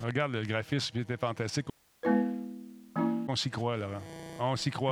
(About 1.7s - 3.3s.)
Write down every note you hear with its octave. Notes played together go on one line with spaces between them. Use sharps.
G#3 B3 E4 B4
E3 A#3 C#4 E4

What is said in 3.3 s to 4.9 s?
On s'y croit, Laurent. On s'y croit.